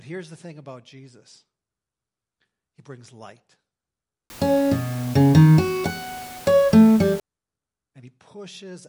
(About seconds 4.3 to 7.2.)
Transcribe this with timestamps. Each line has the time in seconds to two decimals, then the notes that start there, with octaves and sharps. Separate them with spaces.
4.42 C#4
4.71 B2
5.15 C#3
5.35 D#3
5.58 F#4
5.85 F#5
6.47 C#5
6.73 A3
7.00 G3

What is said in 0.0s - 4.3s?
here's the thing about Jesus He brings light.